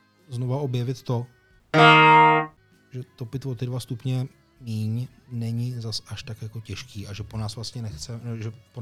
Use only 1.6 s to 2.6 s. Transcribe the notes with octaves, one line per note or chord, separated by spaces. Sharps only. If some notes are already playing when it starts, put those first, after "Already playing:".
D#3 A#3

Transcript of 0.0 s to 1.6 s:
znova objevit to,